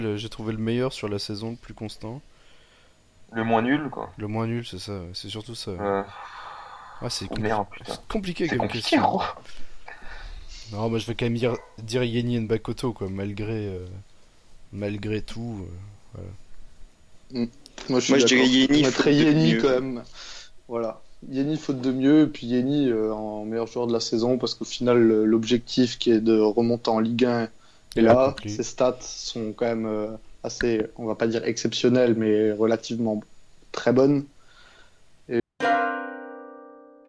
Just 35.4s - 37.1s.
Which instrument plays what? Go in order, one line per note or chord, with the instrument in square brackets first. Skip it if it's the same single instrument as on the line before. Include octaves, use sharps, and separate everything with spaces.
[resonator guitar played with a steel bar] C4 D4 A#4 B4 F5